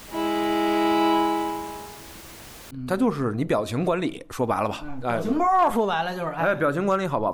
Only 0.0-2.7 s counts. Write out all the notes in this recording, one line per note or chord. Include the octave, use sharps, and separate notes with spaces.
G#3 E4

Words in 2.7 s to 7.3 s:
它就是你表情管理，说白了吧，表情包说白了就是，哎，表情管理好吧？